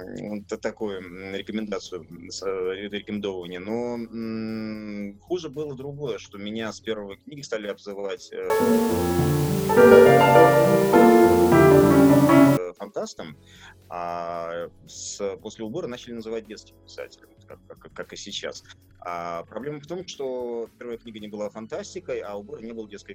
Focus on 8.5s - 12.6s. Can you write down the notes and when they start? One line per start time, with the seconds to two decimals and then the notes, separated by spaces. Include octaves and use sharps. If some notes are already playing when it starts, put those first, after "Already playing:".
Already playing: A4 C#5
8.60 A#3
8.89 F2
9.18 D3
9.48 G3
9.69 A4
9.76 A#3 G4 A#4
9.91 A#4 D5
10.06 C#3 D5 F5
10.20 F5 A5
10.35 E3 A#4 D5
10.64 G3
10.93 A#3 F4 A4
11.22 F2
11.52 D3 E4 G4
11.71 D4
11.81 G3
11.90 C#4
12.10 C#3 D4
12.29 C#4 E4
12.39 C#3